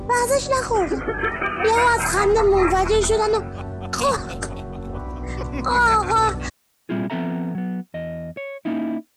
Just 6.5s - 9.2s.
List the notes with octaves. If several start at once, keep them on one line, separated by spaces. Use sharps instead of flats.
A#2 G3 C4 E4 F4 G#4
F3 B3 C4 A4 E5 A#5
F#3 B3
E2 D#5
C#5
A#3 C#4 D#4 E4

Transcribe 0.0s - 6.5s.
و ازش نخوردن یا از خنده منفجر شدن و آقا